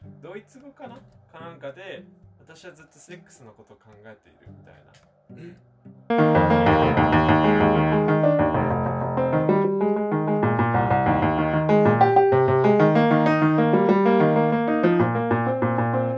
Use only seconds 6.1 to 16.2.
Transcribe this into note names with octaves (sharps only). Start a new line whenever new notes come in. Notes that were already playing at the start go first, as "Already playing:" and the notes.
Already playing: A#3
D#3
F2
A#3
D#2
F1
D#2
D#2
D#2
G#3
D#2
D#3
G#3
D#3
D4
D#2
F1
F1
F1
F1
C4
D#3
G3
G3
G#3
G#3
D#3
G#3
A#2
A#2
C2
C2
D#2
D#2
D#3
D#3
G#3
A#2
G4
G4
C3
C3
G#3
D#3
A#3
D#3
D#4
D#3
A#3
G3
G3
A#3
D#3
A#3
A#3
D#4
F3
A#2
A#3
A#2
C4
A#2
A#2
C4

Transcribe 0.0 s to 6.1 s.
ドイツ語かな？かなんかで私はずっとセックスのことを考えているみたいな。